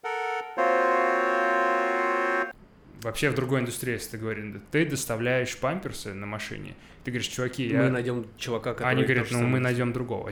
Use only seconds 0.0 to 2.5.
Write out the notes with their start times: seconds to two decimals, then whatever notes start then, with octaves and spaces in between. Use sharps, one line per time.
0.04 A4 A#4 F#5
0.58 A#3 C4 F4 F#4 C5 C#5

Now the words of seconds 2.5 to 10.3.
вообще в другой индустрии, если ты говоришь, ты доставляешь памперсы на машине, ты говоришь, чуваки, я... Мы найдем чувака, который... Они говорят, ну мы найдем другого.